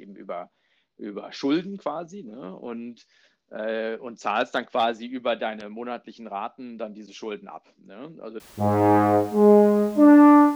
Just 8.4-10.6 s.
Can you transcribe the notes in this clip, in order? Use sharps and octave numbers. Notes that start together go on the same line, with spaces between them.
G#2
G#3
D4